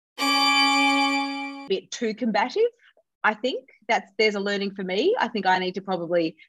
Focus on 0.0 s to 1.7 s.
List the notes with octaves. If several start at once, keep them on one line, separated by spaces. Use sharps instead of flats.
C#4 D6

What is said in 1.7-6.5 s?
bit too combative. I think that's there's a learning for me. I think I need to probably